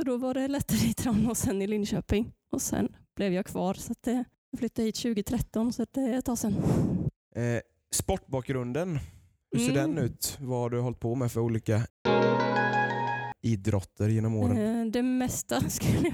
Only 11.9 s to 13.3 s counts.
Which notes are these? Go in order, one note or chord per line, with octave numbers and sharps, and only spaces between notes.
B2 G#3 C#4 A#4
A#4
B4
G#5
G#5
A#5
G#5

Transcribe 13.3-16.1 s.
idrotter genom åren? Eh, det mesta skulle jag